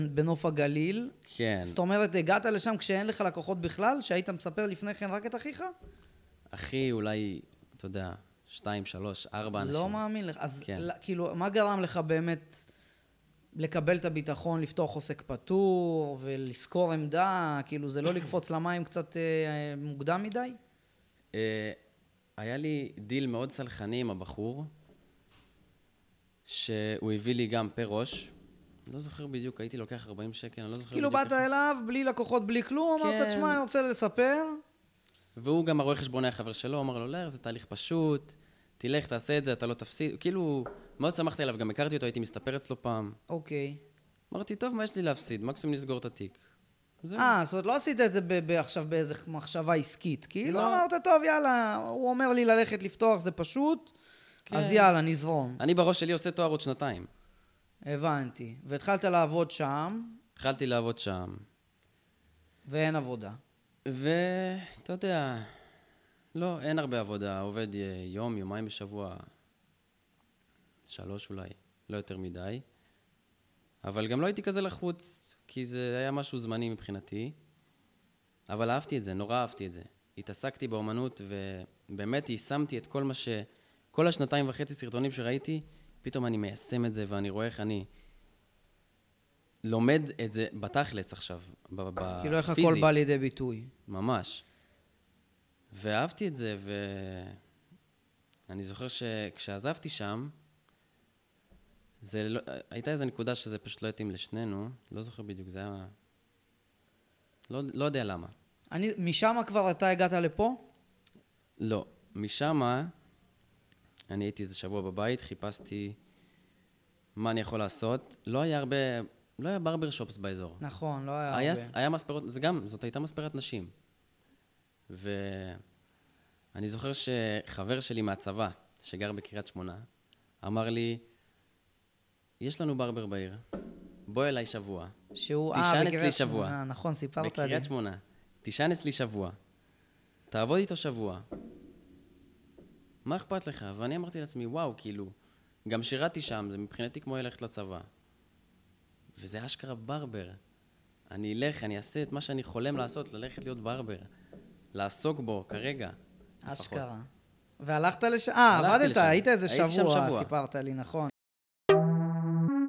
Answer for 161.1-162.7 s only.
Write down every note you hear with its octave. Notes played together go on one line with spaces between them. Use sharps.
E3 G4 D#5
C#4